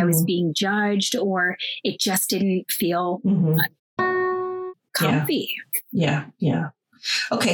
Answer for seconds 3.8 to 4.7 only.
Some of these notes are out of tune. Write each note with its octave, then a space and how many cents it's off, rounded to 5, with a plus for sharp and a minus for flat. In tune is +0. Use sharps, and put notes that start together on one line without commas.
F#4 -5